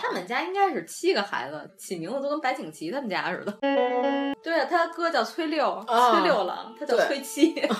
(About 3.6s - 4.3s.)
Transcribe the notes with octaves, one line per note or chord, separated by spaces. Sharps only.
C#4
B3
B3
C#4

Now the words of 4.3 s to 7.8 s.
对啊，他哥叫崔六，啊、崔六郎，他叫崔七。